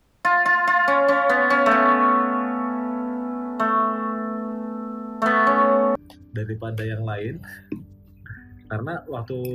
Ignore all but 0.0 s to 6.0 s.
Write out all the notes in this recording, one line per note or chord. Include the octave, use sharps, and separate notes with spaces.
F4
F4
F4
C#4
C#4
B3
C#4
A3
B3
A3
A3 B3
C#4